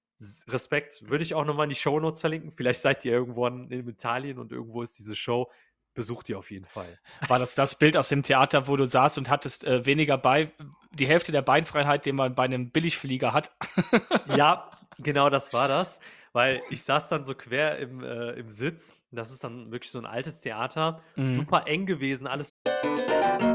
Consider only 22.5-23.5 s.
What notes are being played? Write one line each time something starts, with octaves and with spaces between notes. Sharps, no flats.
C5 D5 F#5
D3 B3 D4
B3 C5
D4 F4 F#4 A#4 C5 D#5
E2 D3 F3 F#4 D5 G5
F#3 A#3 D#5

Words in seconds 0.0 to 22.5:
Respekt. Würde ich auch nochmal in die Show Notes verlinken. Vielleicht seid ihr irgendwo in Italien und irgendwo ist diese Show. Besucht ihr auf jeden Fall. War das das Bild aus dem Theater, wo du saßt und hattest äh, weniger bei, die Hälfte der Beinfreiheit, den man bei einem Billigflieger hat? ja, genau das war das. Weil ich saß dann so quer im, äh, im Sitz. Das ist dann wirklich so ein altes Theater. Mhm. Super eng gewesen, alles.